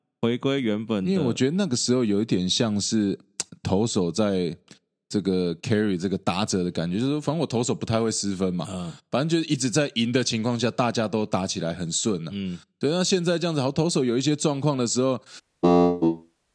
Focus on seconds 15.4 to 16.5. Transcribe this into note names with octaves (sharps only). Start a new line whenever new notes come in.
F2
E2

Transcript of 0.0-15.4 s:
回归原本，因为我觉得那个时候有一点像是投手在 这个 carry 这个打者的感觉，就是反正我投手不太会失分嘛，嗯，反正就是一直在赢的情况下，大家都打起来很顺了，嗯，对。那现在这样子，好，投手有一些状况的时候，